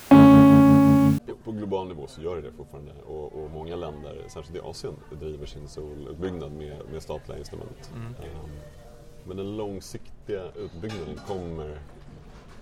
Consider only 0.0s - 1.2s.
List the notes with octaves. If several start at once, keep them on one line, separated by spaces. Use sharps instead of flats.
F#2 D3 A3 C#4